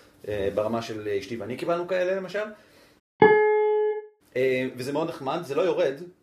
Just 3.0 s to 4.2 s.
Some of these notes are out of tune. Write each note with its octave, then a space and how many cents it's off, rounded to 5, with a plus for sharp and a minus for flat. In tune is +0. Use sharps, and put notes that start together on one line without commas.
G#4 +40